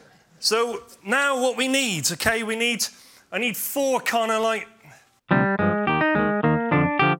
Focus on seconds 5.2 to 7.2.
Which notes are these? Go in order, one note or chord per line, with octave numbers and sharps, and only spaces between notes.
D2 C3 F3 G3
G2 F3 G#3
D#2 D#3 G4
D#4
D#2 D#3 G#3
D#2 D#3 A#3
F2 D3 F3 D4
D3 F3 G4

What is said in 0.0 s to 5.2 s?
so now what we need, okay? We need, I need four kind of like